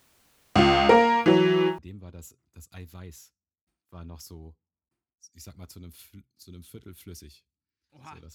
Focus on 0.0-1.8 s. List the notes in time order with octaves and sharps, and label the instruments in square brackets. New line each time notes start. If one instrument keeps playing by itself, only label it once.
[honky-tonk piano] C#2 F4
A#3 A#4
E3 F#3